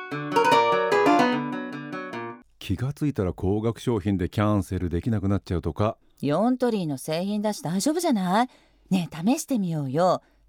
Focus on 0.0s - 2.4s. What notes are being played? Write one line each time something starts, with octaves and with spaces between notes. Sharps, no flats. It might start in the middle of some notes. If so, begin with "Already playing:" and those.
Already playing: F#4
D3
F#3 A#4
B4
A#2 A#4 D5
F#3
A#2 G#4 B4
D4 F4
F#3
B3 D#4
D3
F#3
D3
F#3
A#2